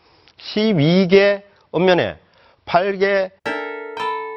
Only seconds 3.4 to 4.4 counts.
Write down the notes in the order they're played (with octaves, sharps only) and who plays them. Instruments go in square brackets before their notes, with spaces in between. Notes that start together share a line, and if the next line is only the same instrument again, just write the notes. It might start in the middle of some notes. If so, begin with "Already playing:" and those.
[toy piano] D4 D5 [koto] A4 A#4 E5
[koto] A4 G5 [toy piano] A#5 B5